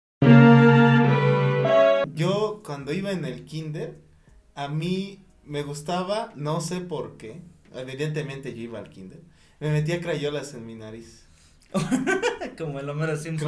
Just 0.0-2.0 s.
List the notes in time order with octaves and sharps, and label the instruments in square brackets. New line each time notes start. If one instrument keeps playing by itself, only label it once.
[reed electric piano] C#3 [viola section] A#3 A5
[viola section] G3 A3 B4
[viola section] C#4 C#5 [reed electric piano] E5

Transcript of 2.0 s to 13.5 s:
Yo cuando iba en el kinder a mí me gustaba, no sé por qué, evidentemente yo iba al kinder. Me metía crayolas en mi nariz. Como el Homero Simpson.